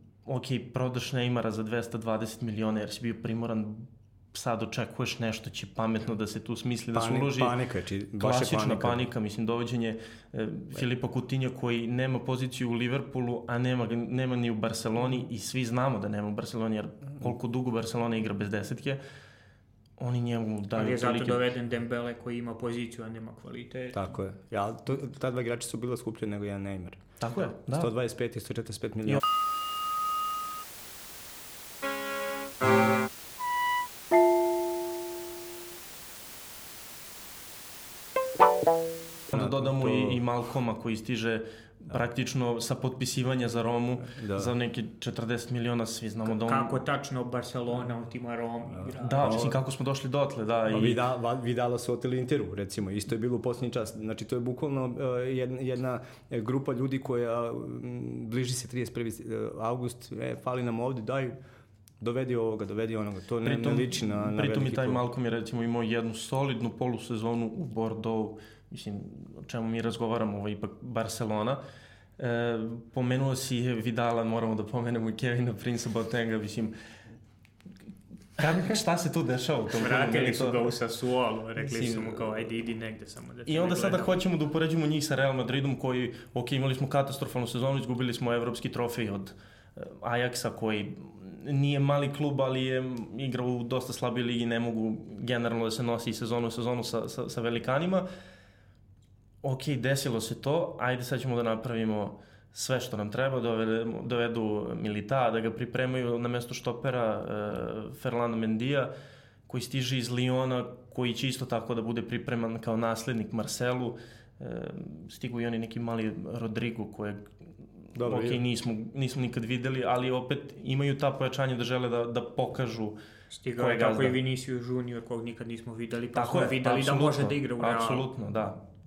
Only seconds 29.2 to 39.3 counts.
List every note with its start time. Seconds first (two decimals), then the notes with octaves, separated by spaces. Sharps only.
29.23 D#6
31.83 G#3 C#4
32.62 A2 C3 G4 C#5
33.41 B5
34.11 F4 E5 A5 C7
38.16 C5
38.39 F#3 A4 B4 D5
38.67 E3